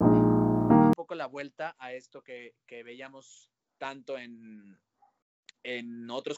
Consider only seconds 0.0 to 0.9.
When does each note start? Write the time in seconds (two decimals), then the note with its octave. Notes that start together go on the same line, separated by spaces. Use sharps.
0.01 A#1 A#2 G#3 D#4
0.70 D#3 G3 A#3